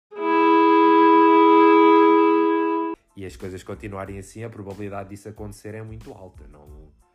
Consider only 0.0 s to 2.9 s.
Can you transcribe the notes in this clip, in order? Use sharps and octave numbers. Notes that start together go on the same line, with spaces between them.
E4 G#4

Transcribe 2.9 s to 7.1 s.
e as coisas continuarem assim, a probabilidade disso acontecer é muito alta, não,